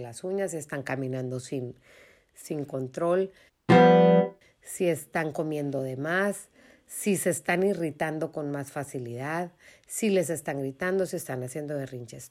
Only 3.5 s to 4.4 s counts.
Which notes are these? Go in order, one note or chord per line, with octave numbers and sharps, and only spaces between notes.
F3 G3 B3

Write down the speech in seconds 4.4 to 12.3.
si están comiendo de más, si se están irritando con más facilidad, si les están gritando, si están haciendo berrinches.